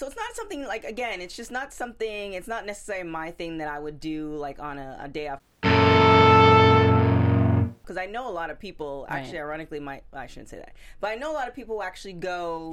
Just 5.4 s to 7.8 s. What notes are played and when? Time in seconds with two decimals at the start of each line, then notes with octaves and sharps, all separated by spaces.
5.64 F#2 A#2 A4